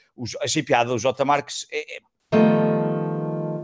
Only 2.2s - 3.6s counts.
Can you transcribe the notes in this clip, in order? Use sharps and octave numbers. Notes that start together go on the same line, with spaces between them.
D#3 F3 G3 A3 B3 D#5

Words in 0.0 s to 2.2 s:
o, achei piada, o J. Marques é, é,